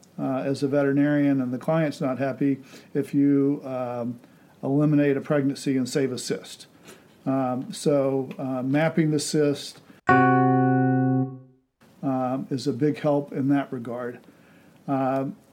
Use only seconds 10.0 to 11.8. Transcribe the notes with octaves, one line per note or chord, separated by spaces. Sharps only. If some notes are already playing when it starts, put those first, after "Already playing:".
C3 F#4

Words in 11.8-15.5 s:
um, is a big help in that regard. Um,